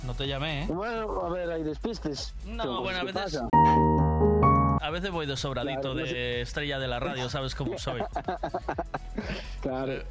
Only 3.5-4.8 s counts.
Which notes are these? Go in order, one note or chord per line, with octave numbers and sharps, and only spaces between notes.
D#2 A#5
D#2
D#2
G#3
C#3 C#6